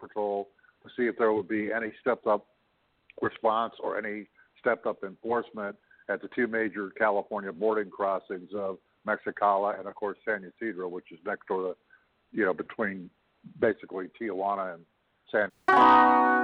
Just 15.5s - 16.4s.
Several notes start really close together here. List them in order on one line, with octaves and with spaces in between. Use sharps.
F#4 C#4 B3 D#4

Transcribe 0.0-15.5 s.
Patrol to see if there would be any stepped up response or any stepped up enforcement at the two major California boarding crossings of Mexicali and, of course, San Ysidro, which is next door to, you know, between basically Tijuana and San